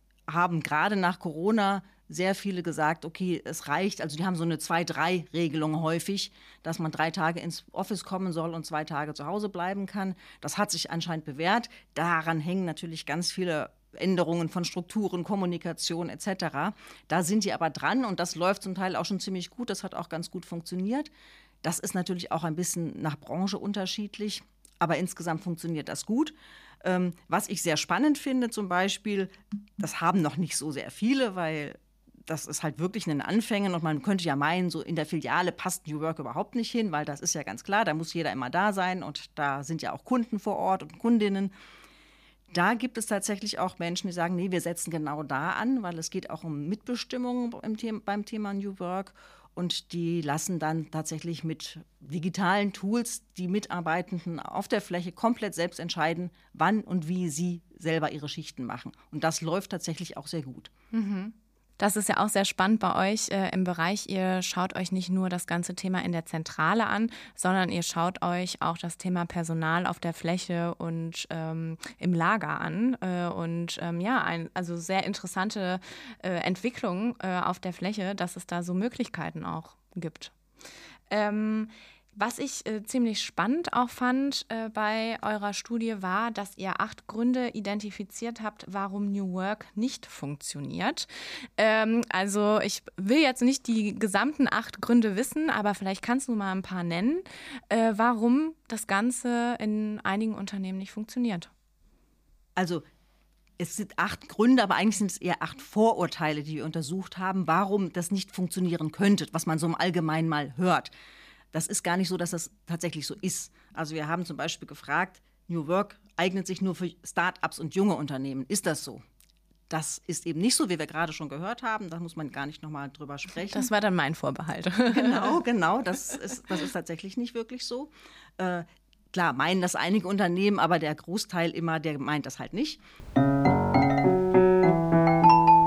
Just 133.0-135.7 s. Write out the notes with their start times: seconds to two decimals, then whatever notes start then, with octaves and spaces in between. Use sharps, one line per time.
133.16 C#3 E5
133.45 F#1 F#5
133.74 C#3 G5
133.82 F#5
133.90 E5
133.98 F#5
134.04 F#3
134.34 F#3
134.63 E3 F#5
134.92 E3
135.07 G5
135.22 E3 A5
135.29 B5
135.47 A5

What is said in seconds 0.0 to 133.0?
haben gerade nach Corona sehr viele gesagt, okay, es reicht. Also die haben so eine Zwei-Drei-Regelung häufig, dass man drei Tage ins Office kommen soll und zwei Tage zu Hause bleiben kann. Das hat sich anscheinend bewährt. Daran hängen natürlich ganz viele Änderungen von Strukturen, Kommunikation etc. Da sind die aber dran und das läuft zum Teil auch schon ziemlich gut. Das hat auch ganz gut funktioniert. Das ist natürlich auch ein bisschen nach Branche unterschiedlich, aber insgesamt funktioniert das gut. Ähm, was ich sehr spannend finde zum Beispiel, das haben noch nicht so sehr viele, weil das ist halt wirklich in den Anfängen und man könnte ja meinen, so in der Filiale passt New Work überhaupt nicht hin, weil das ist ja ganz klar, da muss jeder immer da sein und da sind ja auch Kunden vor Ort und Kundinnen. Da gibt es tatsächlich auch Menschen, die sagen, nee, wir setzen genau da an, weil es geht auch um Mitbestimmung Thema, beim Thema New Work und die lassen dann tatsächlich mit digitalen Tools die Mitarbeitenden auf der Fläche komplett selbst entscheiden, wann und wie sie selber ihre Schichten machen. Und das läuft tatsächlich auch sehr gut. Mhm. Das ist ja auch sehr spannend bei euch äh, im Bereich. Ihr schaut euch nicht nur das ganze Thema in der Zentrale an, sondern ihr schaut euch auch das Thema Personal auf der Fläche und ähm, im Lager an. Äh, und ähm, ja, ein, also sehr interessante äh, Entwicklung äh, auf der Fläche, dass es da so Möglichkeiten auch gibt. Ähm, was ich äh, ziemlich spannend auch fand äh, bei eurer Studie war, dass ihr acht Gründe identifiziert habt, warum New Work nicht funktioniert. Ähm, also ich will jetzt nicht die gesamten acht Gründe wissen, aber vielleicht kannst du mal ein paar nennen, äh, warum das Ganze in einigen Unternehmen nicht funktioniert. Also es sind acht Gründe, aber eigentlich sind es eher acht Vorurteile, die wir untersucht haben, warum das nicht funktionieren könnte, was man so im Allgemeinen mal hört. Das ist gar nicht so, dass das tatsächlich so ist. Also wir haben zum Beispiel gefragt, New Work eignet sich nur für Start-ups und junge Unternehmen. Ist das so? Das ist eben nicht so, wie wir gerade schon gehört haben. Da muss man gar nicht nochmal drüber sprechen. Das war dann mein Vorbehalt. genau, genau. Das ist, das ist tatsächlich nicht wirklich so. Äh, klar, meinen das einige Unternehmen, aber der Großteil immer, der meint das halt nicht.